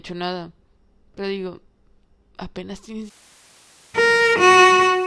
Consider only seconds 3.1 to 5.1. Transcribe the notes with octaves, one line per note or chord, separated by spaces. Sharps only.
A#4
F#4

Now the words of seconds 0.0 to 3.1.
hecho nada. Pero digo, apenas tienes